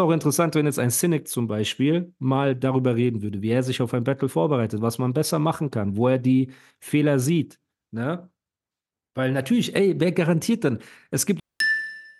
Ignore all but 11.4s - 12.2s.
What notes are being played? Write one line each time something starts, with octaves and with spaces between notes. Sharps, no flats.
A6